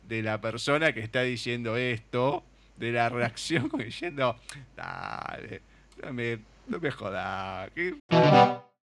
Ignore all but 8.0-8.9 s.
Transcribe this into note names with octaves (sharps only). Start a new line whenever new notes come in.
B2 E3
D3
B2 G3 B3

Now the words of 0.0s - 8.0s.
de la persona que está diciendo esto, de la reacción diciendo, dale, no me, no jodas.